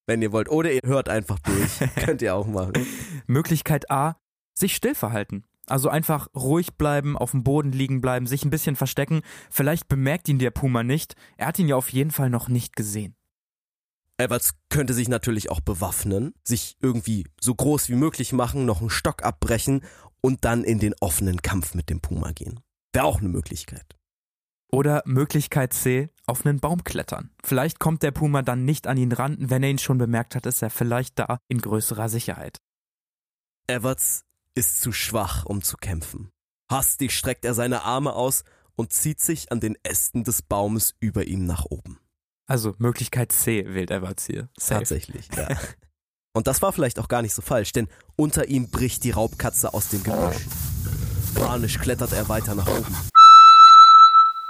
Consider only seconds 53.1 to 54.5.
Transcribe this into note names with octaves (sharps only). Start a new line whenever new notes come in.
E6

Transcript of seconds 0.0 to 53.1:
Wenn ihr wollt. Oder ihr hört einfach durch. Könnt ihr auch machen. Möglichkeit A, sich still verhalten. Also einfach ruhig bleiben, auf dem Boden liegen bleiben, sich ein bisschen verstecken. Vielleicht bemerkt ihn der Puma nicht. Er hat ihn ja auf jeden Fall noch nicht gesehen. Everts könnte sich natürlich auch bewaffnen, sich irgendwie so groß wie möglich machen, noch einen Stock abbrechen und dann in den offenen Kampf mit dem Puma gehen. Wäre auch eine Möglichkeit. Oder Möglichkeit C, auf einen Baum klettern. Vielleicht kommt der Puma dann nicht an ihn ran, wenn er ihn schon bemerkt hat, ist er vielleicht da in größerer Sicherheit. Everts ist zu schwach, um zu kämpfen. Hastig streckt er seine Arme aus und zieht sich an den Ästen des Baumes über ihm nach oben. Also Möglichkeit C wählt Everts hier. Safe. Tatsächlich, ja. Und das war vielleicht auch gar nicht so falsch, denn unter ihm bricht die Raubkatze aus dem Gebüsch. Panisch klettert er weiter nach oben.